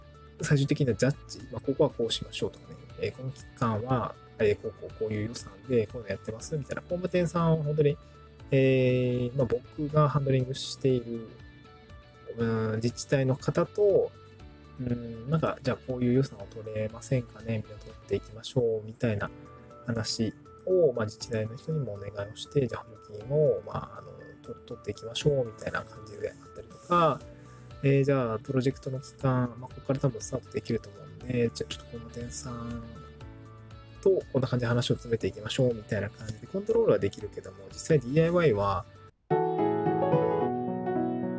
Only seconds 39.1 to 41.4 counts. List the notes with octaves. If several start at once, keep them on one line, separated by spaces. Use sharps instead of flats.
E3 F#4 A4
A2 E4 G#4
E3 F#4
C#5
E3 B4
A4
G#4
B2 F#4
F#3
F#4
B2 E4
F#3